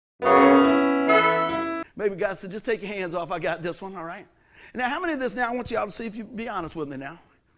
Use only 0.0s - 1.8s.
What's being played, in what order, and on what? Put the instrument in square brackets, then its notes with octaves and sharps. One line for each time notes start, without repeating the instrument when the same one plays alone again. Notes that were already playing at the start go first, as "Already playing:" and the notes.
[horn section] F#2 C#3 F#3 [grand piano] B3
[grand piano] C#4
C#4
E4
[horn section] E3 B3 A4 E5
[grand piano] E4